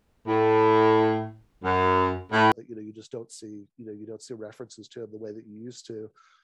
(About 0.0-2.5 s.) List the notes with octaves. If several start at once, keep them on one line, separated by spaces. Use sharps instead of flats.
A2
F#2
A2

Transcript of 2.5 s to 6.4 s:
That you know, you just don't see, you know, you don't see references to him the way that you used to,